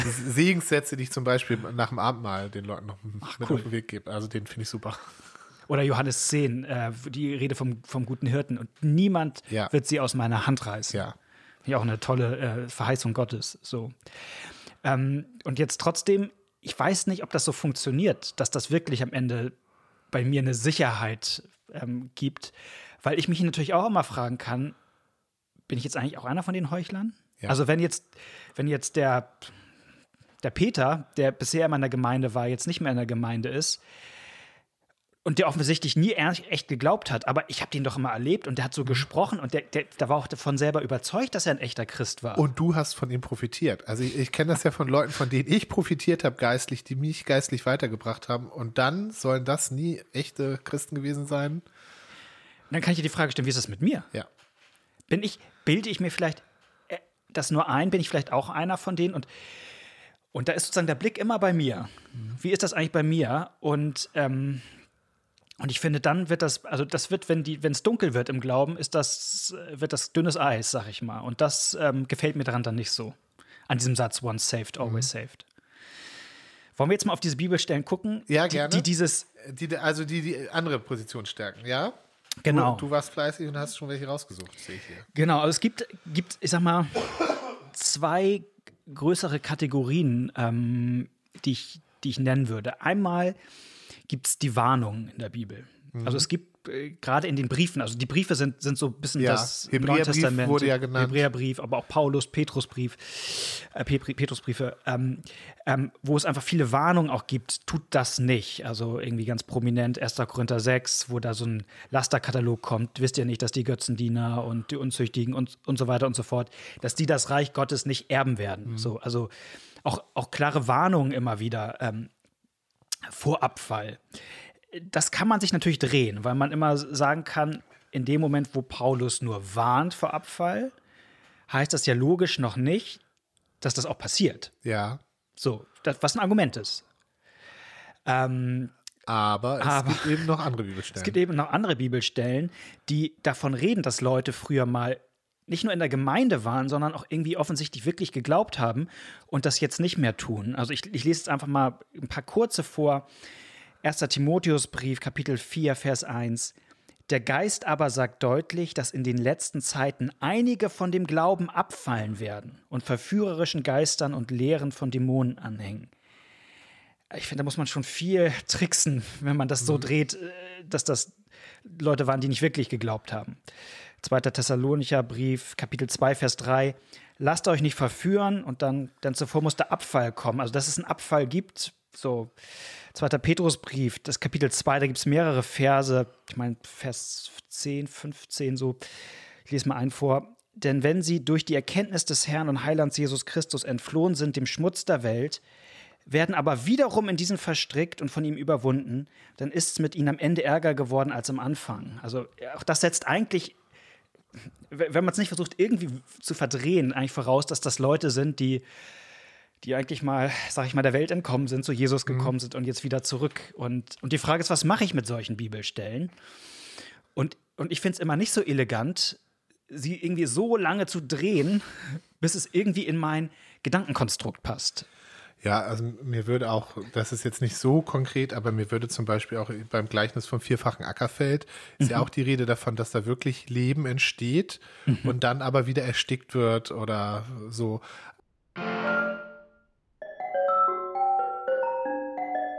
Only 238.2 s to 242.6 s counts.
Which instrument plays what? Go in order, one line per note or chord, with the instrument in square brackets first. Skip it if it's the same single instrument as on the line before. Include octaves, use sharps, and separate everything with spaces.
[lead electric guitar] F3 A3
[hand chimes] D5 F6
[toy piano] D#5
F#5
C#5
E6
F#4
G5
B4
C5
A#5
D4
F#5
D#5